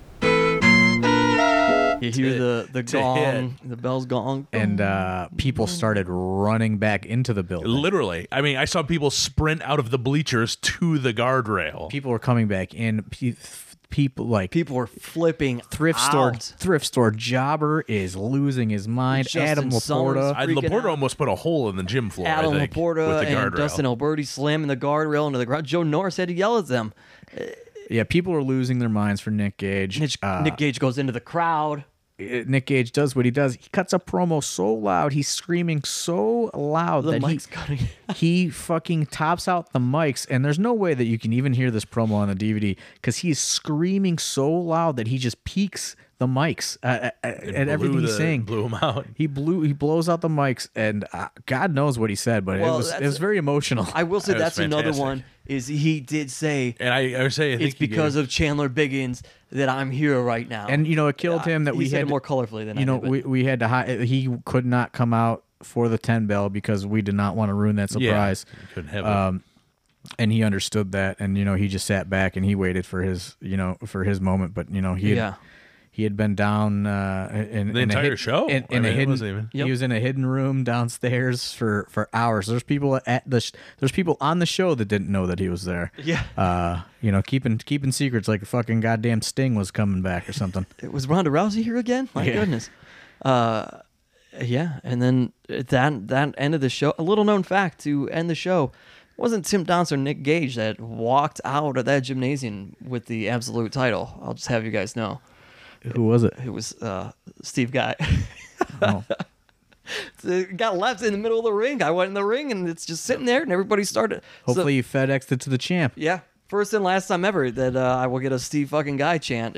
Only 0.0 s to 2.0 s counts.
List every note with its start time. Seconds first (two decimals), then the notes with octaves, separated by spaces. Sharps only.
0.22 E3 A3 C4 A4 B4
0.62 A#2 F#3 C6
1.03 D4 A#4 B4
1.38 E5 F5
1.68 B3 G#4 D#5